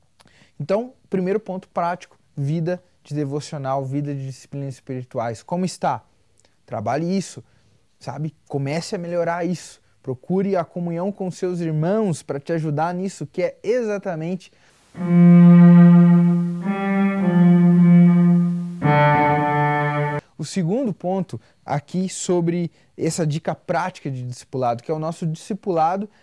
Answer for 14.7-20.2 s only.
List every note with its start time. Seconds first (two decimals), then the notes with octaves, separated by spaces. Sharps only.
14.98 F3
16.63 G3
17.18 F3
17.73 F3
18.83 D3
19.38 D3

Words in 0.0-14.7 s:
Então, primeiro ponto prático, vida de devocional, vida de disciplinas espirituais. Como está? Trabalhe isso, sabe? Comece a melhorar isso. Procure a comunhão com seus irmãos para te ajudar nisso, que é exatamente